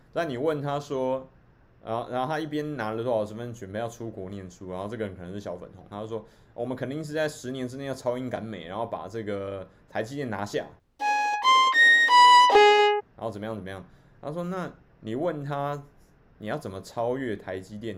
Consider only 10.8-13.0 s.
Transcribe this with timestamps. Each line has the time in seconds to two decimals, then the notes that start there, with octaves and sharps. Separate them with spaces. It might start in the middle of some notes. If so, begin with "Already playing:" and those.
11.02 G#5
11.44 C6
11.75 A#6
12.10 B5
12.52 G#4